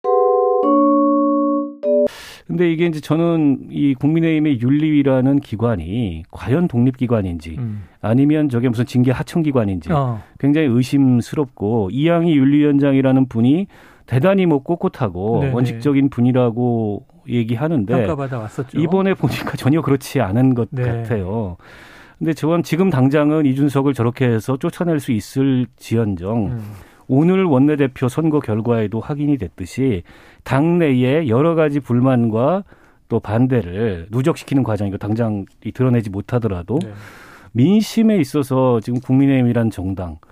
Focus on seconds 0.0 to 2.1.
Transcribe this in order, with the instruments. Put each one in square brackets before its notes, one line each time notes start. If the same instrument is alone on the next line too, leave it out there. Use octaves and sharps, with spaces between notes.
[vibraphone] G4 G#4 B4 F#5 C6
A#3 D4 C#5 C#6
B3 G#4 D5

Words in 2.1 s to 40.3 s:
근데 이게 이제 저는 이 국민의힘의 윤리위라는 기관이 과연 독립기관인지 음. 아니면 저게 무슨 징계 하청기관인지 어. 굉장히 의심스럽고 이양희 윤리위원장이라는 분이 대단히 뭐 꼿꼿하고 네네. 원칙적인 분이라고 얘기하는데 이번에 보니까 전혀 그렇지 않은 것 네. 같아요. 근데 저건 지금 당장은 이준석을 저렇게 해서 쫓아낼 수 있을 지연정 음. 오늘 원내대표 선거 결과에도 확인이 됐듯이 당내에 여러 가지 불만과 또 반대를 누적시키는 과정이고 당장 드러내지 못하더라도 네. 민심에 있어서 지금 국민의힘이란 정당